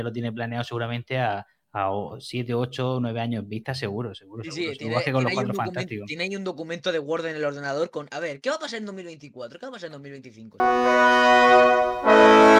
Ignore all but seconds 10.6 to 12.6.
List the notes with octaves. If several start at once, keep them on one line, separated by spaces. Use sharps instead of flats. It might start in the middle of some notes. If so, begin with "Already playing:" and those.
Already playing: B3 F#4
B4 D#5
A3 C#4 E4 B4 D#5